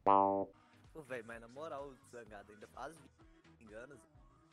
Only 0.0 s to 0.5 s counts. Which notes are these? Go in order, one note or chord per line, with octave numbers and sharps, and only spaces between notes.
G2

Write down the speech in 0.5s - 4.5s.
Pô, velho, mas na moral, o Zangado ainda faz enganos.